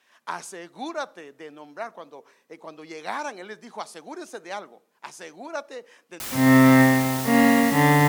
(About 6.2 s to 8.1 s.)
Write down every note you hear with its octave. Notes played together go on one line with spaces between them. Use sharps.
C3 C4
A#3 C#4
D3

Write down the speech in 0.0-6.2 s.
asegúrate de nombrar, cuando, eh, cuando llegaran, Él les dijo, asegúrense de algo, asegúrate de